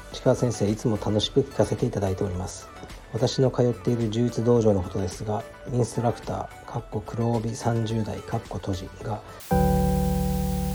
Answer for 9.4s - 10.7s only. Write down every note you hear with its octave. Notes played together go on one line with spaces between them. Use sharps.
G#1 D2 D3 F#3 B4 G5